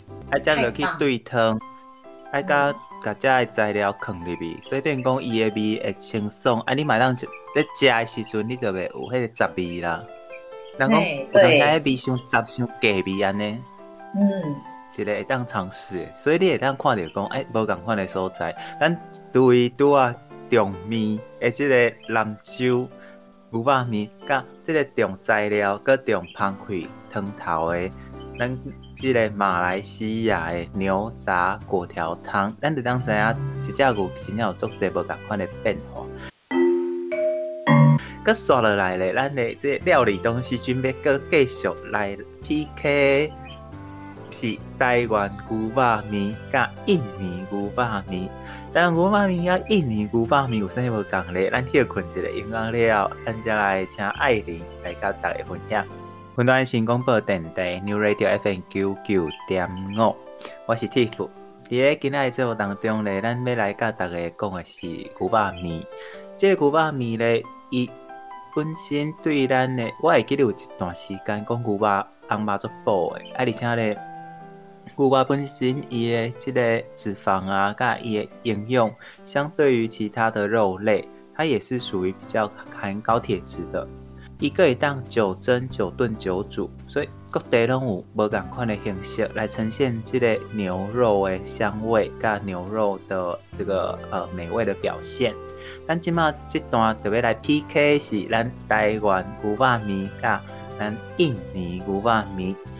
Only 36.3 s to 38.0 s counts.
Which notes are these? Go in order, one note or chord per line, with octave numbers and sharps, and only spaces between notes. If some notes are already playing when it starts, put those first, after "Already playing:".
C4 F4
D#5
D3 D#3 A#3 C#4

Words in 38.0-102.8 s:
搁刷落来咧，咱的这料理东西准备搁继续来 PK，是台湾牛肉面甲印尼牛肉面。但牛肉面甲印尼牛肉面有啥物无共咧？咱歇困一个音乐了，咱再来请艾琳来甲大家分享。云端新广播电台 New Radio FM 九九点五，我是 Tiff。伫个今仔日节目当中咧，咱要来甲大家讲的是牛肉面。这个牛肉面咧，伊。本身对咱的，我会记得有一段时间讲牛肉红肉做补的，啊，而且咧，牛肉本身伊的这个脂肪啊，甲伊的营养，相对于其他的肉类，它也是属于比较含高铁质的。伊可以当九蒸、九炖、九煮，所以各地拢有无共款的形式来呈现这个牛肉的香味，甲牛肉的这个呃美味的表现。咱即马这段特别来 PK 是咱台湾牛肉面甲 咱印尼牛肉面。